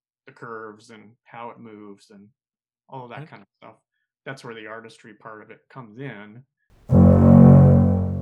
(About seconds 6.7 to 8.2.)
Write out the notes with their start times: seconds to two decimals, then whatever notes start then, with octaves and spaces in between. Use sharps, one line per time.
6.91 F#1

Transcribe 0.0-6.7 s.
the curves and how it moves and all of that kind of stuff. That's where the artistry part of it comes in